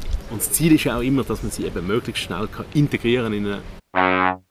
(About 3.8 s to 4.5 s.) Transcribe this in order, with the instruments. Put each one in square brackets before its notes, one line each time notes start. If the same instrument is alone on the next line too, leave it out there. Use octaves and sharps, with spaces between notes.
[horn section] F#2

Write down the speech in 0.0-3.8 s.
und das Ziel ist auch immer, dass man sie eben möglichst schnell integrieren in eine